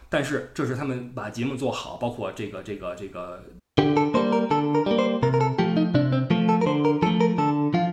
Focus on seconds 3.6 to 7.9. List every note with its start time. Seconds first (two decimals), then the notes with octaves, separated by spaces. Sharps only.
3.78 D3 G4
3.97 A4
4.14 G3 A#3 C5
4.32 A#4
4.51 D3 A4
4.75 A#4
4.86 G3 A#3
4.99 C5
5.23 C3 A#4
5.34 A#4
5.41 A4
5.59 F3 A3 G4
5.77 D#4
5.94 C3 D4
6.12 C4
6.30 F3 A3
6.49 A4
6.61 A#4
6.66 D3 C5
6.85 A#4
7.02 F3 A4
7.06 A3
7.21 A#4
7.38 D3 A4
7.74 F3 F4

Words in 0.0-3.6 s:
但是这是他们把节目做好，包括这个这个这个